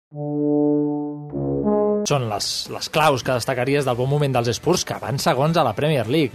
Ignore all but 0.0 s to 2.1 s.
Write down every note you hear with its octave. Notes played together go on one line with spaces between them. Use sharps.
D3
C#2
G#3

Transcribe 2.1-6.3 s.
són les, les claus que destacaries del bon moment dels Spurs, que van segons a la Premier League?